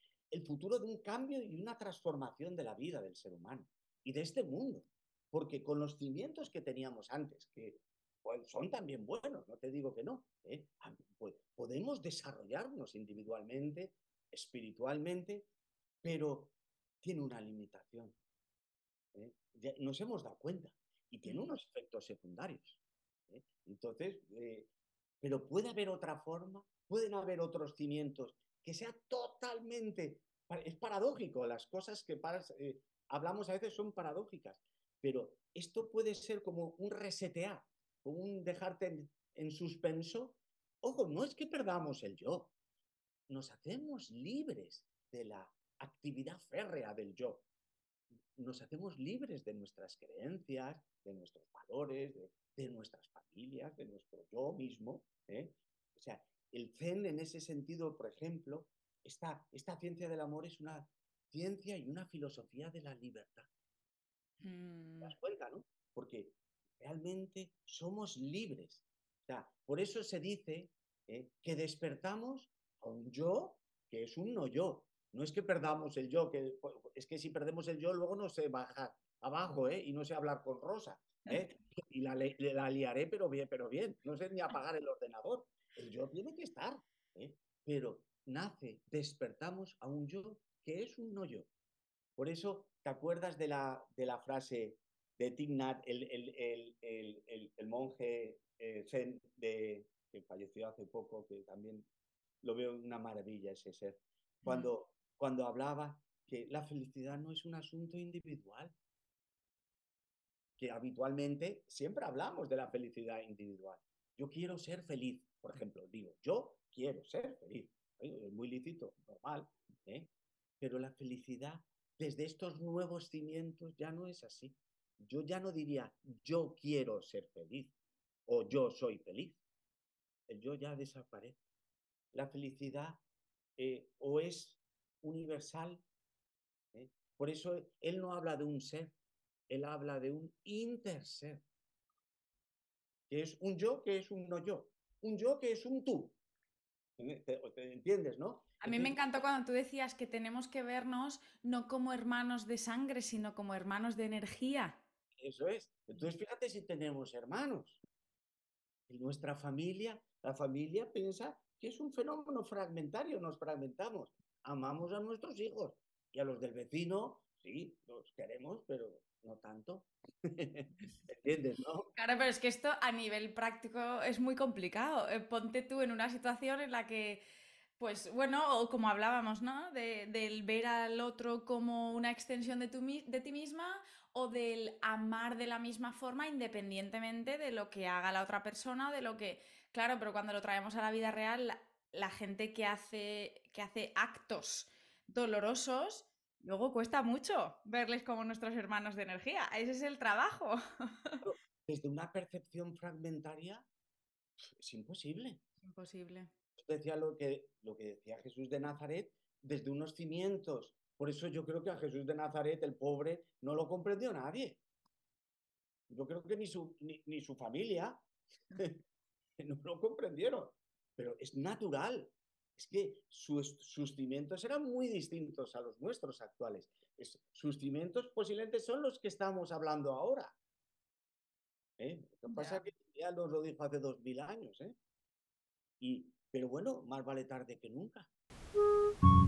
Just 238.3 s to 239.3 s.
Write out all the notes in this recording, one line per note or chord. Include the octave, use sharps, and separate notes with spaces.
G#4
E1 F#2 C#6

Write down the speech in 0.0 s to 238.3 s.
El futuro de un cambio y una transformación de la vida del ser humano y de este mundo. Porque con los cimientos que teníamos antes, que pues, son también buenos, no te digo que no, ¿eh? pues, podemos desarrollarnos individualmente, espiritualmente, pero tiene una limitación. ¿Eh? Nos hemos dado cuenta y tiene unos efectos secundarios. ¿eh? Entonces, pero puede haber otra forma, pueden haber otros cimientos que sea totalmente... Es paradójico, las cosas que hablamos a veces son paradójicas. Pero esto puede ser como un resetear, como un dejarte en, suspenso. Ojo, no es que perdamos el yo, nos hacemos libres de la actividad férrea del yo. Nos hacemos libres de nuestras creencias, de nuestros valores, de, nuestras familias, de nuestro yo mismo. ¿eh? O sea, el Zen en ese sentido, por ejemplo, esta, esta ciencia del amor es una ciencia y una filosofía de la libertad. ¿Te das mm. cuenta, no? Porque realmente somos libres. O sea, por eso se dice eh, que despertamos a un yo que es un no yo. No es que perdamos el yo, que es que si perdemos el yo, luego no sé bajar abajo, ¿eh? Y no sé hablar con Rosa, ¿eh? Y la, la liaré, pero bien, pero bien. No sé ni apagar el ordenador. El yo tiene que estar, ¿eh? Pero nace, despertamos a un yo que es un no yo. Por eso ¿Te acuerdas de la, de la frase de Thich el, el, monje eh, zen de, que falleció hace poco, que también lo veo una maravilla ese ser, cuando, cuando hablaba que la felicidad no es un asunto individual, que habitualmente siempre hablamos de la felicidad individual. Yo quiero ser feliz, por ejemplo, digo, yo quiero ser feliz, es muy lícito, normal, ¿eh? pero la felicidad desde estos nuevos cimientos ya no es así. Yo ya no diría yo quiero ser feliz o yo soy feliz. El yo ya desaparece. La felicidad eh, o es universal. ¿eh? Por eso él no habla de un ser, él habla de un interser. Que es un yo que es un no yo. Un yo que es un tú. ¿Te, entiendes, no? A mí me encantó cuando tú decías que tenemos que vernos no como hermanos de sangre, sino como hermanos de energía. Eso es. Entonces, fíjate si tenemos hermanos. En nuestra familia La familia piensa que es un fenómeno fragmentario, nos fragmentamos. Amamos a nuestros hijos y a los del vecino, sí, los queremos, pero no tanto. ¿Entiendes, no? Claro, pero es que esto a nivel práctico es muy complicado. Eh, ponte tú en una situación en la que pues bueno, o como hablábamos, ¿no? De, del ver al otro como una extensión de, tu, de ti misma o del amar de la misma forma independientemente de lo que haga la otra persona, de lo que... Claro, pero cuando lo traemos a la vida real, la, gente que hace, que hace actos dolorosos, luego cuesta mucho verles como nuestros hermanos de energía. Ese es el trabajo. Desde una percepción fragmentaria es imposible. Imposible decía lo que, lo que decía Jesús de Nazaret desde unos cimientos. Por eso yo creo que a Jesús de Nazaret, el pobre, no lo comprendió nadie. Yo creo que ni su, ni, su familia no lo comprendieron. Pero es natural. Es que sus, sus cimientos eran muy distintos a los nuestros actuales. sus cimientos posiblemente son los que estamos hablando ahora. ¿Eh? Lo que pasa es que ya nos lo dijo hace dos mil años. ¿eh? Y, pero bueno, más vale tarde que nunca.